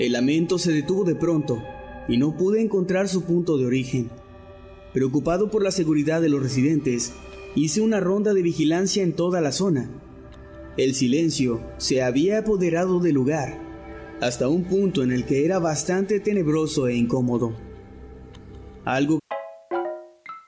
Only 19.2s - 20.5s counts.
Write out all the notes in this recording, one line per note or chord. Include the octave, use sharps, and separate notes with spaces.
C#5 E5 G#5 C6
F4 C#5 F#5 G5 B5 F6
D#5
E6 C7